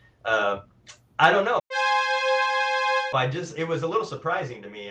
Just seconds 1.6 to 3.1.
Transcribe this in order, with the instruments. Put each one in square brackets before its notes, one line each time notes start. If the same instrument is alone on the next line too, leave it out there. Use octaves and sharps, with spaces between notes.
[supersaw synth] C5 G#5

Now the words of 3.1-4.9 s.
I just it was a little surprising to me.